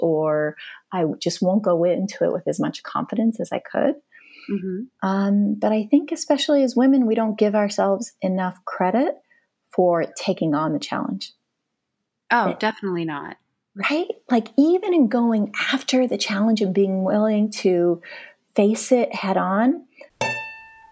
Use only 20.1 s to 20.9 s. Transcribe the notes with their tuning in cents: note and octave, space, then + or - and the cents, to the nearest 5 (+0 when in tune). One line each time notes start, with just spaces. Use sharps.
A5 +20